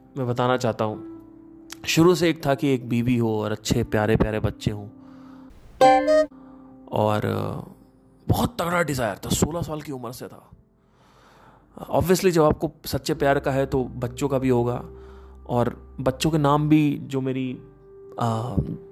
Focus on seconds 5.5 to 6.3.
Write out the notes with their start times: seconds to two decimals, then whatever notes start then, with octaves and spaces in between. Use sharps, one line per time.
5.81 D4 C5 G5
6.07 D#5